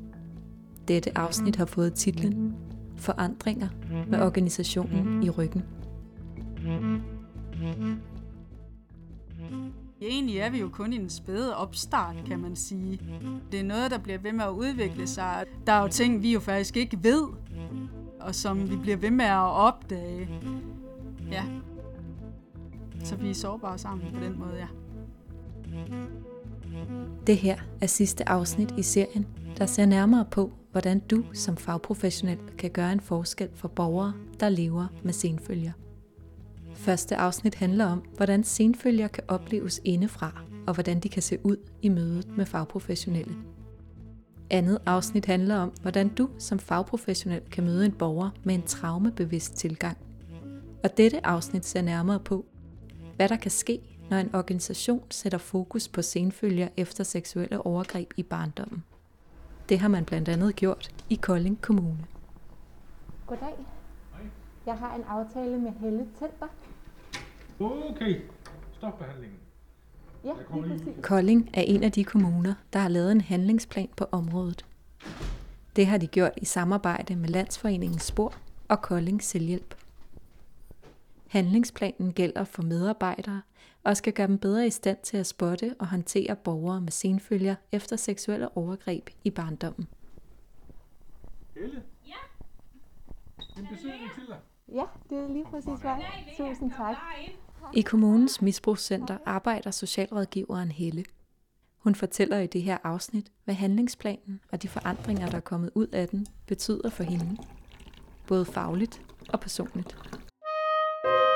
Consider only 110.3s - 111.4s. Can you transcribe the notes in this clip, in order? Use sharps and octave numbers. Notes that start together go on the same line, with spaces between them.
D#5
C5 D#5